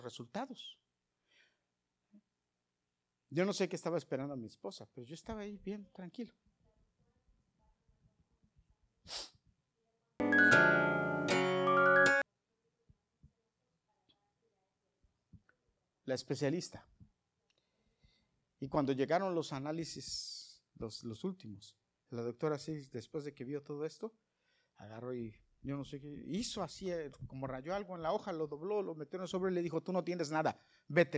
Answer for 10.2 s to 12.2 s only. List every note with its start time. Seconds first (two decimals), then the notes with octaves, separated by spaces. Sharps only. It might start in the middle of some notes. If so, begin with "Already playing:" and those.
Already playing: G#2 G#3 B3 D4
10.32 G#6
10.39 F#6
10.51 F#2 D3 F3 G#3 D4 F6
11.28 C#3 F#3 C#4
11.67 D6
11.77 F6
11.86 F#6
11.96 G#6
12.06 C#4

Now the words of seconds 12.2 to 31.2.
La especialista. Y cuando llegaron los análisis, los, últimos, la doctora sí, después de que vio todo esto, agarró y yo no sé qué, hizo así, eh, como rayó algo en la hoja, lo dobló, lo metió en el sobre y le dijo, tú no tienes nada, vete,